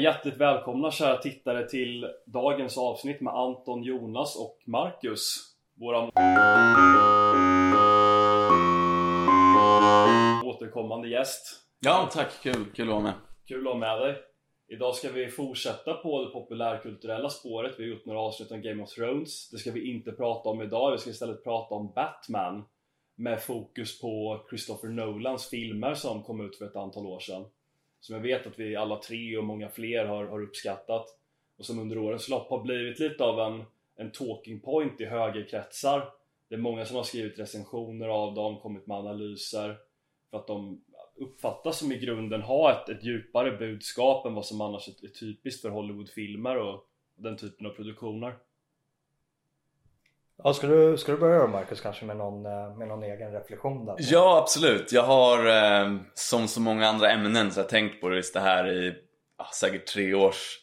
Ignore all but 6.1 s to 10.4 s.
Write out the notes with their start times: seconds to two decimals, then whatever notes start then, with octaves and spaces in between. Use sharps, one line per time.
6.17 F#2 F#5
6.35 G#2 F6
6.55 A#2 F6
6.75 F#2 D#6
6.94 G#2
7.32 F#2
7.72 G#2 D#6
8.50 F2 C#6
9.27 F#2 C6
9.54 G#2
9.79 G#2
10.05 A#2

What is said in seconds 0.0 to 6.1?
hjärtligt välkomna kära tittare till dagens avsnitt med Anton, Jonas och Marcus Våran